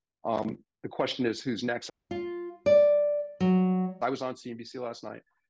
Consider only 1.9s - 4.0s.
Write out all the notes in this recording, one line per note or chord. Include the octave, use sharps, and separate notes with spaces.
F4
D5
F#3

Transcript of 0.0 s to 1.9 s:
Um, the question is who's next.